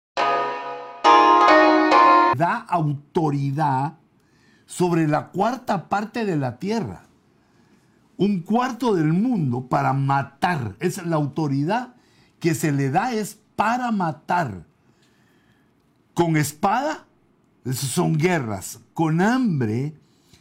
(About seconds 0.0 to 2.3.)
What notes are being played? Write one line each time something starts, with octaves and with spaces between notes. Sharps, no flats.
C#3 G#3 B3
D#3 A#3 F4 G#4
G#4
D#4 F#4
D#3 A#3 C#4 F4